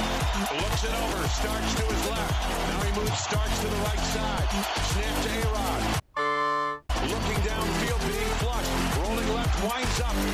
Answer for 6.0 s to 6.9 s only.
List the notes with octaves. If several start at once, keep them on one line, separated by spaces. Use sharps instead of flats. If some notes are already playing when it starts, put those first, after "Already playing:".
D3 A4 D5 C6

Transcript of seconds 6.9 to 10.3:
Looking downfield, winds up.